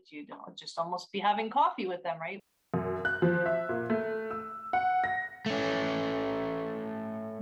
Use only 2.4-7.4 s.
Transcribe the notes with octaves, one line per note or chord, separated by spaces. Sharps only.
F#2
F#6
F3
E5
A#2
A3
E6
F#5
A#6
A3 C#4